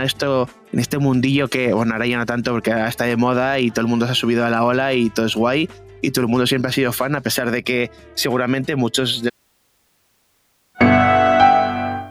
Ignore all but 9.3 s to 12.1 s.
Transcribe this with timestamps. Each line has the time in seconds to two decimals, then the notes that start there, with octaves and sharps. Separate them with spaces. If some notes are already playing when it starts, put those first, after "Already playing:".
10.81 G1 B2 E5 F#5 C#7
11.40 G5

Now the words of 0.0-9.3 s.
esto, en este mundillo que, bueno, ahora ya no tanto porque está de moda y todo el mundo se ha subido a la ola y todo es guay y todo el mundo siempre ha sido fan, a pesar de que seguramente muchos de